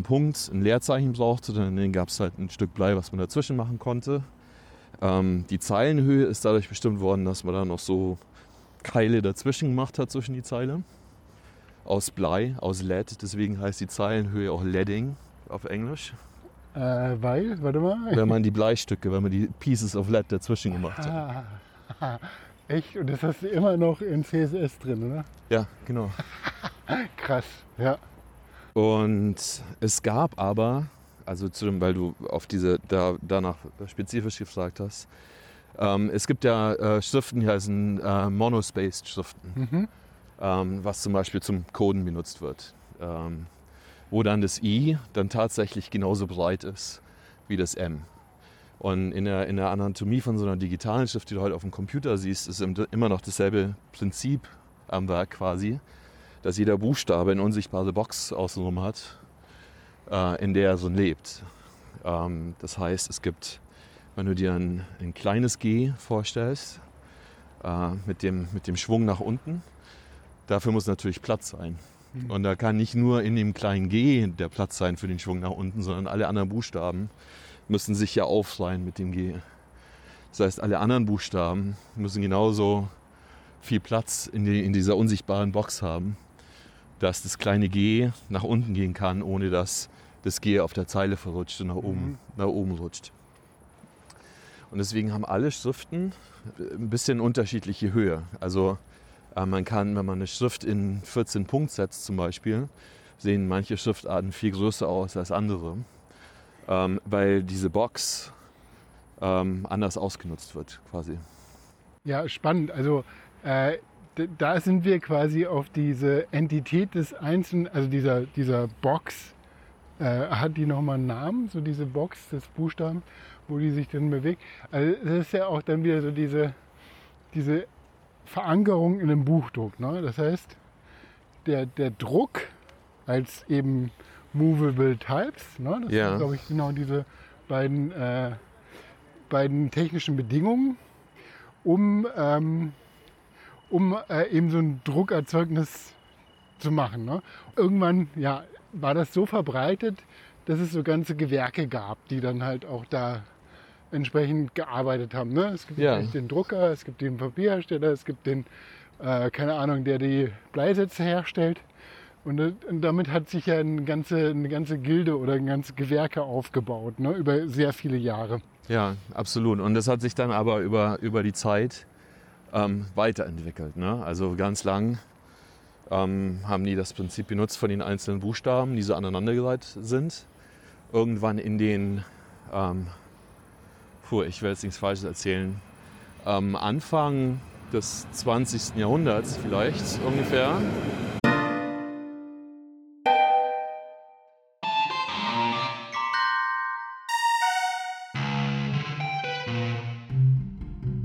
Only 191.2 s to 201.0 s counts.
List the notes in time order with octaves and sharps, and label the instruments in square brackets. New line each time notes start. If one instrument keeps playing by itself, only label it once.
[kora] D4 F4 B4 D#5
[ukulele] B4 D#5 G5 A5
[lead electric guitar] D3 A5
C5
F#2 G#3
A#2
C3
[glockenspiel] A#5 C6 D6 B6 C#7
C6 F#6 G6 A#6
[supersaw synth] A#5
F#5
[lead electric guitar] C#2
D3
G5
B4
A#2
[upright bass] C3
G3 C4
D3 F4
B2 G3